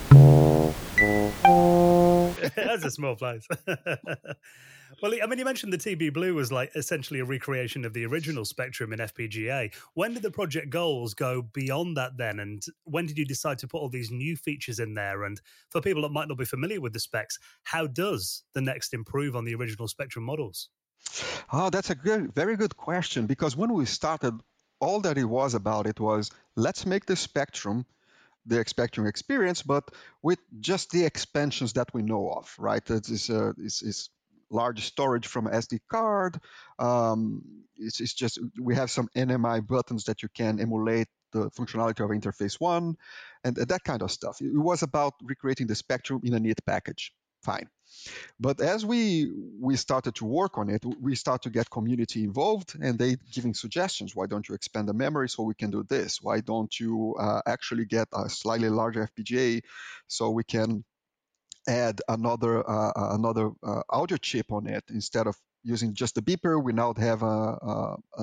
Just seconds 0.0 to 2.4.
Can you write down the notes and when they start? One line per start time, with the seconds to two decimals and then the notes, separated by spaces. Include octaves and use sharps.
0.11 D#2 C#3
0.98 G#2 B6
1.45 F3 G5